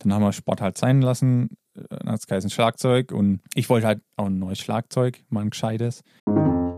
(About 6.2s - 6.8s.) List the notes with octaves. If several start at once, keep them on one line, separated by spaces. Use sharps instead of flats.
G#2
D#3
F2